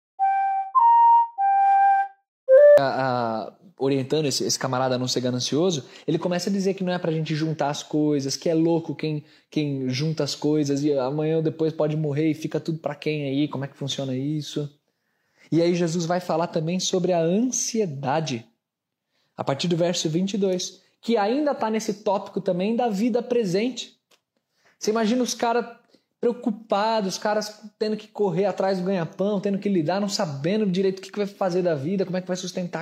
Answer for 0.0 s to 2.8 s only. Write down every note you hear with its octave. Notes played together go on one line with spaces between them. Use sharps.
G5
C6
A#5
G5
C5
D5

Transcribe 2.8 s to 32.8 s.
a, a orientando esse, esse, camarada a não ser ganancioso, ele começa a dizer que não é pra gente juntar as coisas, que é louco quem, quem junta as coisas e amanhã ou depois pode morrer e fica tudo para quem aí, como é que funciona isso? E aí Jesus vai falar também sobre a ansiedade, a partir do verso 22, que ainda está nesse tópico também da vida presente. Você imagina os caras preocupados, os caras tendo que correr atrás do ganha-pão, tendo que lidar, não sabendo direito o que, vai fazer da vida, como é que vai sustentar